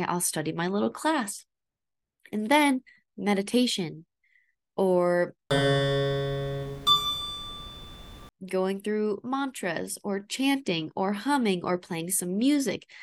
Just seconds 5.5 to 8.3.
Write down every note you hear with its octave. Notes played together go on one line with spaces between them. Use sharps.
C#3
D6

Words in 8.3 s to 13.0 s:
going through mantras or chanting or humming or playing some music